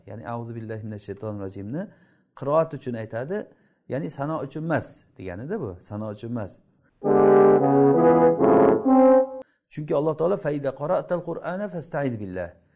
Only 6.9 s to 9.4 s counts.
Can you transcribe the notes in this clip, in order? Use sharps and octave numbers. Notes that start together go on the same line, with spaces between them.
D3 G#3 B3 G4
C#3 B3
C#2 E3 B3 F4 G#4 B4
F#2 A2 C#3 F3 G#3 C4
C4 C#4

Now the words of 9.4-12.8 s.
Chunki alloh taolo faida qoratal qur'ana fastaid billah.